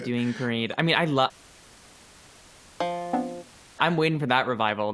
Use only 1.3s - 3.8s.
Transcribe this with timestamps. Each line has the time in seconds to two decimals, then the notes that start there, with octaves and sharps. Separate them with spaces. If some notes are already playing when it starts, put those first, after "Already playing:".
2.80 F3
3.13 B3 C4 D4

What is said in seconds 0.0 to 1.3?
doing Parade. I mean, I love.